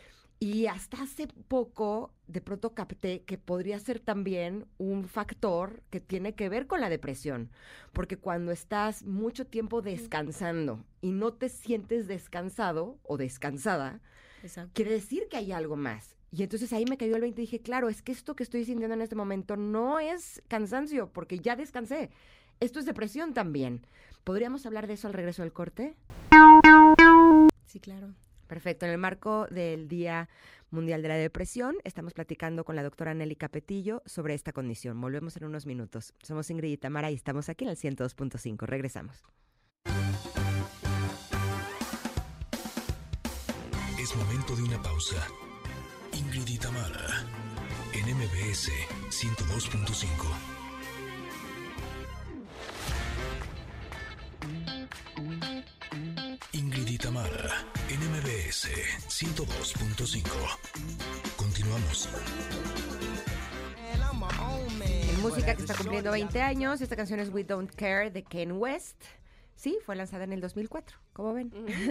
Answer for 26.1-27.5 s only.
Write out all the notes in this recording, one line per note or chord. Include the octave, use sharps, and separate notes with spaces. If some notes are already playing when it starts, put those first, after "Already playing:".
D#4
D#4
E4
D#4